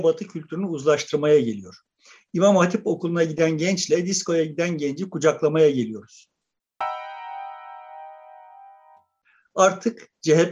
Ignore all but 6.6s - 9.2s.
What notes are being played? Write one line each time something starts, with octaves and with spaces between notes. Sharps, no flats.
D#5 F#5 G5 A#5 B5 E6